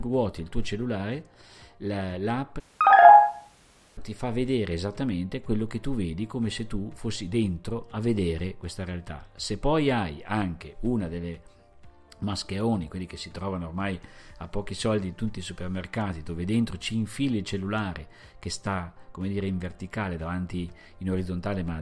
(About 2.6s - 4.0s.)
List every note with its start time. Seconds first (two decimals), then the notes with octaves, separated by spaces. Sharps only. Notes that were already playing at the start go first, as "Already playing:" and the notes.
2.81 D#6
2.87 G5
2.93 G#6
2.99 F5
3.05 G#5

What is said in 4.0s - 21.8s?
ti fa vedere esattamente quello che tu vedi come se tu fossi dentro a vedere questa realtà. Se poi hai anche una delle mascheroni, quelli che si trovano ormai a pochi soldi in tutti i supermercati, dove dentro ci infili il cellulare che sta, come dire, in verticale davanti, in orizzontale ma